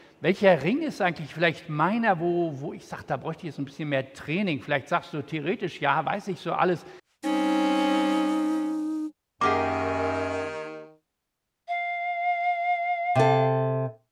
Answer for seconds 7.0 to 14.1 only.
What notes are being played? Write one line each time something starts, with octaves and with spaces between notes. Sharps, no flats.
G3 C4 C#4 D#4
F#2 D#3 A#3 G4 G#4 F#5 D6
F5
C3 A4